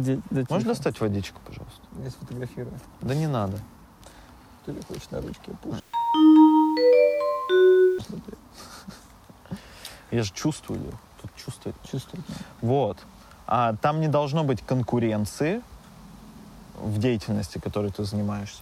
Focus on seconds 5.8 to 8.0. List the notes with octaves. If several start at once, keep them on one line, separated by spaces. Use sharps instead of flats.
A#5
D#4
A#5
B4
D5
C6
F#4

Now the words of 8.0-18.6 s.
смотри. Я же чувствую, тут чувствовать. Чувствует. надо. Вот. А там не должно быть конкуренции в деятельности, которой ты занимаешься.